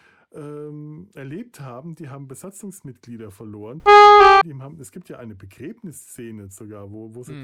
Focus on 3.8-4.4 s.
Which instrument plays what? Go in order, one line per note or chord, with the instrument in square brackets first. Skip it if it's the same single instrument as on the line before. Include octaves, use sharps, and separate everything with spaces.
[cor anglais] G#4
G4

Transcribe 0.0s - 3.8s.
ähm, erlebt haben, die haben Besatzungsmitglieder verloren.